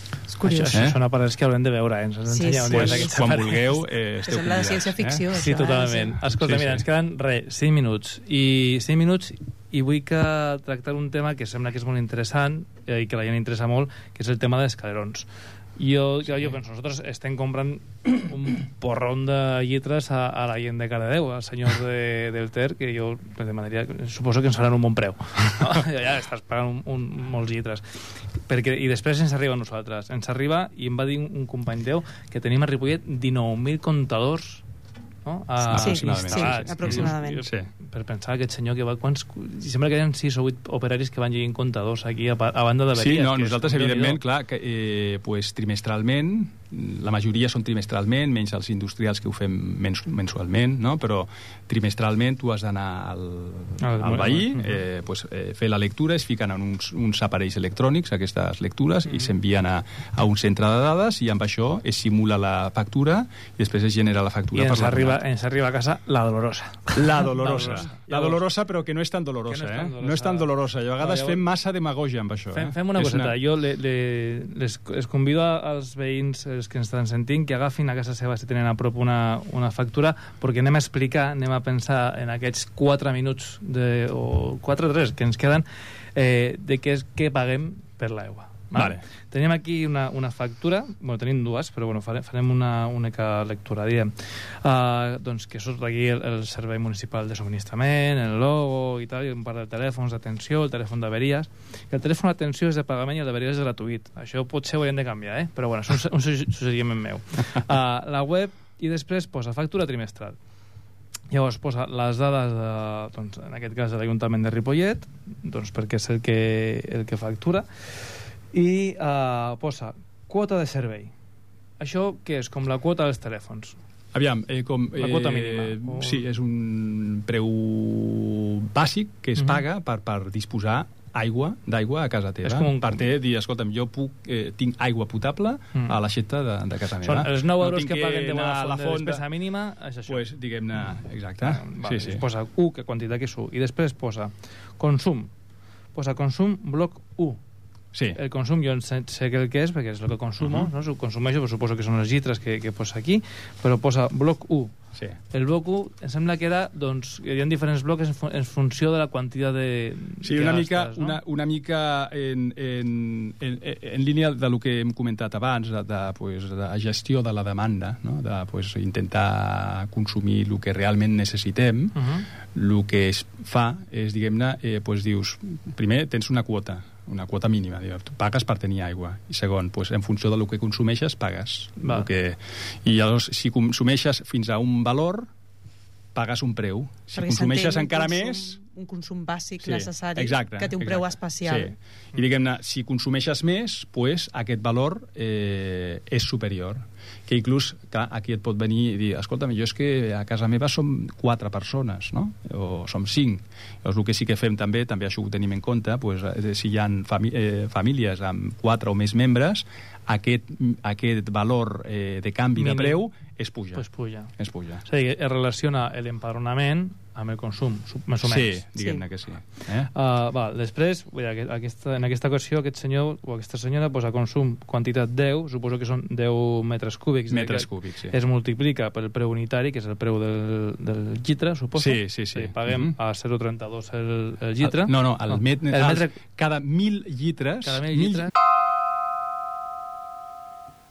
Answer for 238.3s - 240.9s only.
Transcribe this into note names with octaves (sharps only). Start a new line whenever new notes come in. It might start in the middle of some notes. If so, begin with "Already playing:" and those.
F5 F#5 C6 D#6 E6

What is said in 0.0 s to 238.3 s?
És Això, curiós. això Eh? són aparells que haurem de veure, eh? Ens Sí, ensenyeu un sí. dia Pues, quan aparells. vulgueu, eh, Que esteu sembla de ciència-ficció. Eh? Sí, això, totalment. eh? Escolta, Sí, mira, sí. ens queden, res, 5 minuts. I 5 minuts i vull que tractar un tema que sembla que és molt interessant eh, i que la gent interessa molt, que és el tema dels calerons. Jo, jo, jo penso, nosaltres estem comprant un porrón de lletres a, a la gent de Cardedeu, al senyor de, del Ter, que jo li demanaria, suposo que ens faran un bon preu. No? ja estàs pagant un, un, molts lletres. Perquè, I després ens arriba a nosaltres. Ens arriba, i em va dir un, un company teu, que tenim a Ripollet 19.000 comptadors no? A, Sí, aproximadament. sí, instal·lats. aproximadament. I, Sí. Per pensar aquest senyor que va... Quants, i sembla que hi ha 6 o 8 operaris que van llegint comptadors aquí a, a banda de Sí, veries. no, nosaltres evidentment, clar, que, eh, pues, trimestralment, la majoria són trimestralment, menys els industrials que ho fem mens mensualment, no? però trimestralment tu has d'anar al, Al- al veí, Mhm. eh, pues, eh, fer la lectura, es fiquen en uns, uns aparells electrònics aquestes lectures Mhm. i s'envien a, a un centre de dades i amb això es simula la factura i després es genera la I factura ens per arriba, ens arriba a casa la dolorosa. La dolorosa. La dolorosa, però que no és tan dolorosa, Que no és tan eh? dolorosa. No és tan dolorosa. I a vegades fem massa demagogia amb això. Fem, eh? fem una coseta. Jo le, le, les, les convido als veïns els que ens estan sentint que agafin a casa seva si tenen a prop una, una factura perquè anem a explicar, anem a pensar en aquests 4 minuts de, o 4 o 3 que ens queden eh, de què és què paguem per l'aigua. Vale. Tenim aquí una, una factura, bueno, tenim dues, però bueno, farem, una única lectura, diem. Uh, doncs que surt aquí el, el Servei Municipal de Subministrament, el logo i tal, i un par de telèfons d'atenció, el telèfon d'averies. Que el telèfon d'atenció és de pagament i el d'averies és gratuït. Això potser ho hauríem de canviar, eh? Però bueno, és un, un sugge- suggeriment meu. Uh, la web i després posa factura trimestral. Llavors posa les dades, de, doncs, en aquest cas de l'Ajuntament de Ripollet, doncs perquè és el que, el que factura, i eh, posa quota de servei. Això què és? Com la quota dels telèfons. Aviam, eh, com... La quota mínima, o- Sí, és un preu bàsic que es Mhm. paga per, per disposar aigua d'aigua a casa teva. És com un- Per te dir, escolta'm, jo puc, eh, tinc aigua potable Mm. a l'aixeta de, de casa meva. Són els 9 euros tinc que paguen de anar a bona font de despesa mínima, és això. Pues, diguem-ne, exacte. Ah, vale, sí, sí. Posa U, que quantitat que és U. I després posa consum. Posa consum bloc 1. Sí. El consum jo sé, sé que el que és, perquè és el que consumo, Uh -huh. no? Si ho consumeixo, però suposo que són les llitres que, que posa aquí, però posa bloc 1. sí. El bloc 1 em sembla que era, doncs, hi havia diferents blocs en, fu en funció de la quantitat de... Sí, una mica, gastes, no? una, una mica en, en, en, en línia de lo que hem comentat abans, de, de, pues, de gestió de la demanda, no? de pues, intentar consumir el que realment necessitem, Uh -huh. el que es fa és, diguem-ne, eh, pues, dius, primer tens una quota, una quota mínima, tu pagues per tenir aigua, i segon, pues, en funció del que consumeixes, pagues. Va. El que... I llavors, si consumeixes fins a un valor, pagues un preu. Si Perquè consumeixes encara consum- més, un consum bàsic Sí, necessari exacte, que té un preu exacte. especial. Sí. I diguem-ne, si consumeixes més, pues, aquest valor eh, és superior. Que inclús, clar, aquí et pot venir i dir, escolta'm, jo és que a casa meva som quatre persones, no? O som cinc. Llavors, el que sí que fem també, també això ho tenim en compte, pues, eh, si hi ha fami eh, famílies amb quatre o més membres, aquest, aquest valor eh, de canvi Mínim. de preu es puja. Pues puja. Es puja. És a dir, es relaciona l'empadronament amb el consum, su- més o Sí, menys. diguem-ne que sí. Eh? Uh, val, després, vull dir, aquest- aquesta, en aquesta ocasió, aquest senyor o aquesta senyora posa consum quantitat 10, suposo que són 10 metres cúbics. Metres cúbics, sí. Es multiplica pel preu unitari, que és el preu del, del llitre, suposo. Sí, sí, sí. A dir, paguem Mhm. a 0,32 el, el llitre. El, no, no, el, met, el metre... cada mil llitres, Cada mil mil, llitres.